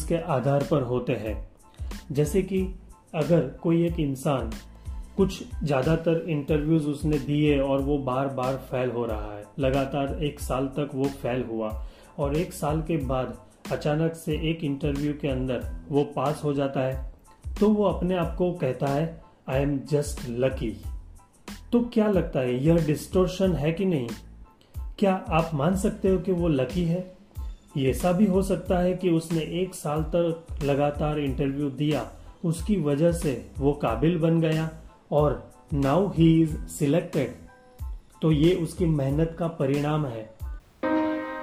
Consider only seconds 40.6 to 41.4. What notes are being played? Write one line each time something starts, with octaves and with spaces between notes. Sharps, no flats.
C4 D#4